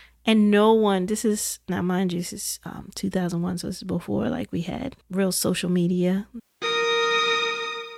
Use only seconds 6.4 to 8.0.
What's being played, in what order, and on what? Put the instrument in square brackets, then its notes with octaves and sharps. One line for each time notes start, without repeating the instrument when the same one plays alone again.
[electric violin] A#4 D#6